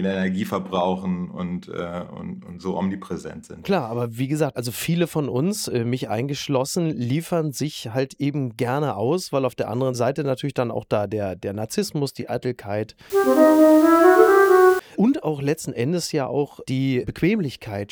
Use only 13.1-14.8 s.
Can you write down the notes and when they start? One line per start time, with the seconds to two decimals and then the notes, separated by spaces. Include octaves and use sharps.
13.12 G4
13.25 C4
13.35 D#4
13.57 D#4
13.80 E4
14.02 F#4
14.17 A4
14.26 G4
14.48 F#4